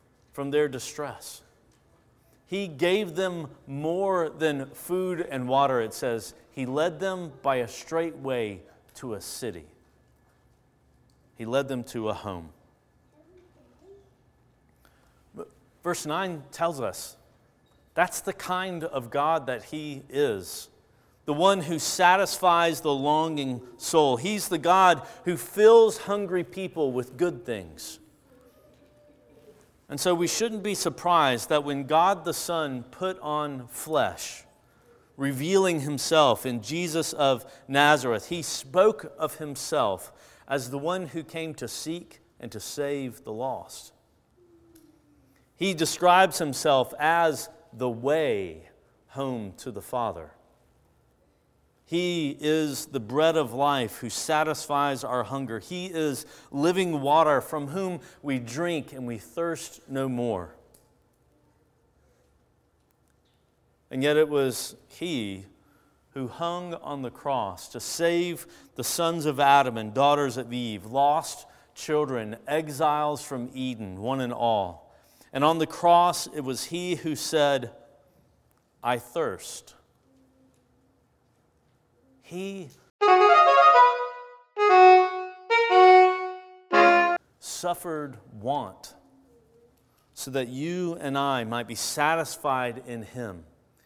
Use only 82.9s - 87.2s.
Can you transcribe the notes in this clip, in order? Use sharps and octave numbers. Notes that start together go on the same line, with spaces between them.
G#4
F#4
G#4
F5
D#5
C#5
F5
D#5
B4
G#4
F#4
A#4
F#4
G#3 C#4 F4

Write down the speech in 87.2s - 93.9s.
suffered want so that you and I might be satisfied in Him.